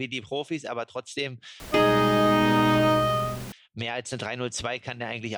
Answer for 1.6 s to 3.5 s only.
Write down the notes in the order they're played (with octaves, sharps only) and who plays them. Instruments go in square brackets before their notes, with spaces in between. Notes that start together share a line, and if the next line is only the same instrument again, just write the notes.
[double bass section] B2 G3 G#3 [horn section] D#4 [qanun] G#4 [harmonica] D#5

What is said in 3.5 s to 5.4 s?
mehr als eine 302 kann der eigentlich